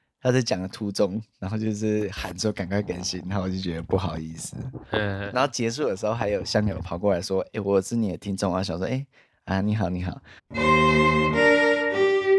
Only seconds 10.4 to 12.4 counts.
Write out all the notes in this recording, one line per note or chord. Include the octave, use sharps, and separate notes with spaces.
D#2 C5
D4 A#4
G4